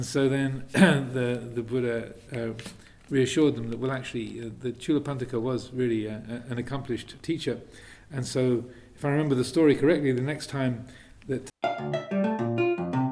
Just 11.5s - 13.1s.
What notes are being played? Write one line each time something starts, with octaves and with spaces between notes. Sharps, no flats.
F5
D2
E5
G3
A3
A#2
F4
F2
C3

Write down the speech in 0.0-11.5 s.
so then the the Buddha. Uh, reassured them that, well, actually, uh, the Chulapantaka was really an accomplished teacher. And so, if I remember the story correctly, the next time that